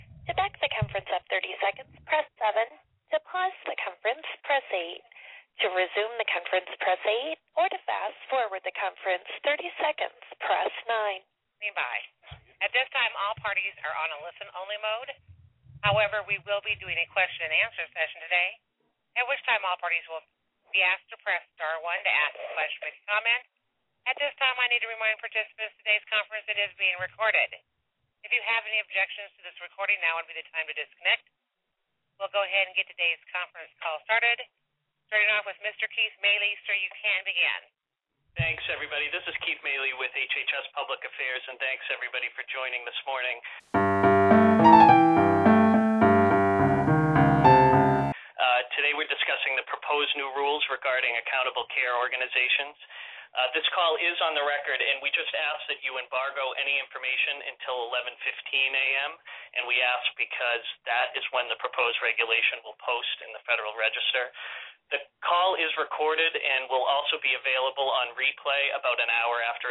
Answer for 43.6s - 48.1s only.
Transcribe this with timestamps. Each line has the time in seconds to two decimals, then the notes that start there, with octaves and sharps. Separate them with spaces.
43.74 G2
44.03 G2
44.31 A3
44.59 E3
44.64 A#5
44.73 A5
44.80 G#5
44.89 E3 G5
45.16 G2
45.46 A3
45.74 A3
46.01 G2
46.31 G2
46.59 C#2
46.87 D#3
47.15 C#2
47.44 C3 A5
47.73 C#2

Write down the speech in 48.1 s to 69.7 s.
Uh, today, we're discussing the proposed new rules regarding accountable care organizations. Uh, this call is on the record, and we just ask that you embargo any information until 11:15 a.m. And we ask because that is when the proposed regulation will post in the Federal Register. The call is recorded and will also be available on replay about an hour after